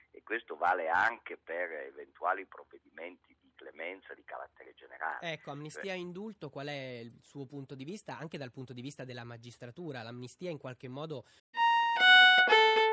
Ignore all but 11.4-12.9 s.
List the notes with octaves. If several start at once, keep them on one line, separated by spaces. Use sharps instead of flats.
A#5
F#5
A4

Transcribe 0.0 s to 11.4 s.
e questo vale anche per eventuali provvedimenti di clemenza di carattere generale. Ecco, amnistia e indulto, qual è il suo punto di vista anche dal punto di vista della magistratura? L'amnistia in qualche modo